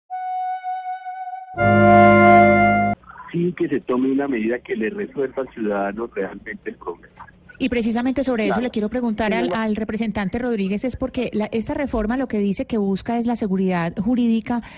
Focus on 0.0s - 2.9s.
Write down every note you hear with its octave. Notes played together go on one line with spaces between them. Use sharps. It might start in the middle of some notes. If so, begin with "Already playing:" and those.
F#5
G#1 F4 D5 F5